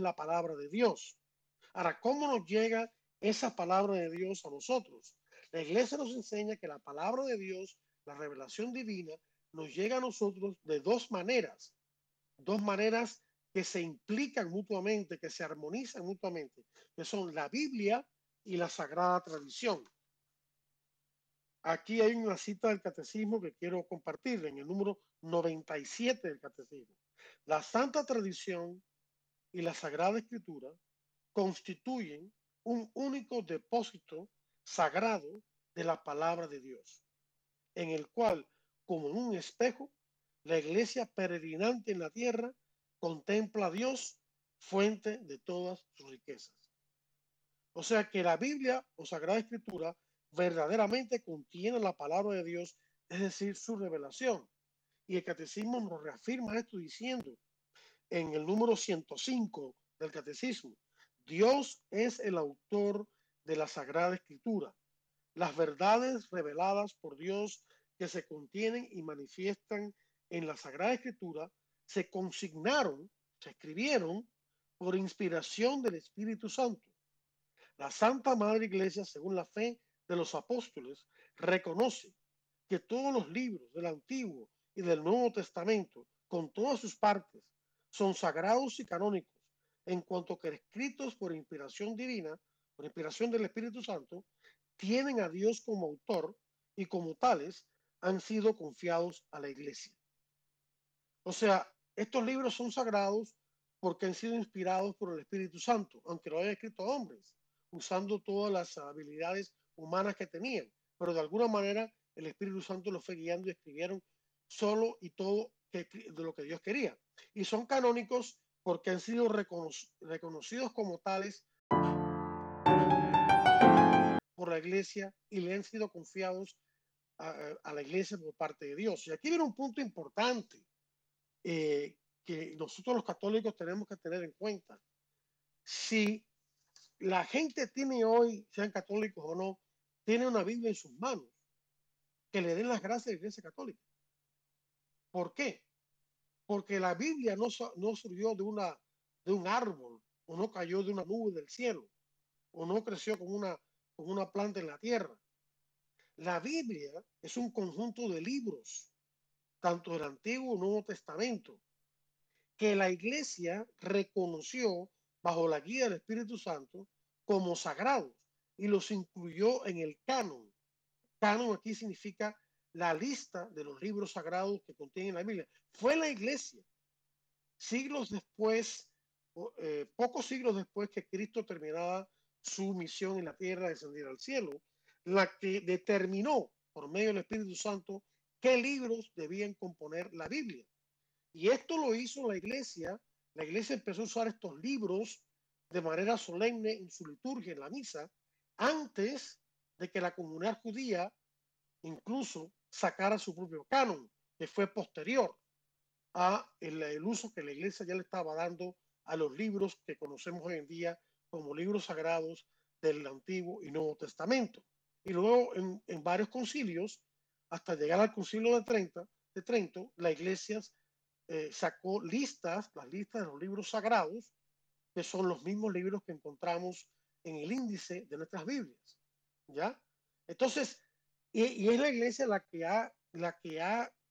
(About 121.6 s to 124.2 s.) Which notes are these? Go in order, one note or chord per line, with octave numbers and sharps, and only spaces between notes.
F2 D3 F3 A3 B5
D#2 D3 F#3 A5
G#5
A5
G5
F#5
G#2 F3 A3 C4 G5
G#5
G5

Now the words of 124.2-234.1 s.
por la iglesia y le han sido confiados a, la iglesia por parte de Dios. Y aquí viene un punto importante eh, que nosotros los católicos tenemos que tener en cuenta. Si la gente tiene hoy, sean católicos o no, tiene una Biblia en sus manos, que le den las gracias a la iglesia católica. ¿Por qué? Porque la Biblia no, no surgió de, una, de un árbol, o no cayó de una nube del cielo, o no creció como una, como una planta en la tierra. La Biblia es un conjunto de libros, tanto del Antiguo como Nuevo Testamento, que la iglesia reconoció bajo la guía del Espíritu Santo como sagrados y los incluyó en el canon. Canon aquí significa la lista de los libros sagrados que contienen la Biblia. Fue la iglesia, siglos después, eh, pocos siglos después que Cristo terminaba su misión en la tierra, descendiera al cielo, la que determinó por medio del Espíritu Santo qué libros debían componer la Biblia. Y esto lo hizo la iglesia. La iglesia empezó a usar estos libros de manera solemne en su liturgia, en la misa, antes de que la comunidad judía incluso sacara su propio canon, que fue posterior a el, uso que la iglesia ya le estaba dando a los libros que conocemos hoy en día como libros sagrados del Antiguo y Nuevo Testamento y luego en, varios concilios, hasta llegar al concilio de, 30, de Trento, la iglesia eh, sacó listas, las listas de los libros sagrados, que son los mismos libros que encontramos en el índice de nuestras Biblias. ¿Ya? Entonces, y, es la iglesia la que, ha, la que ha,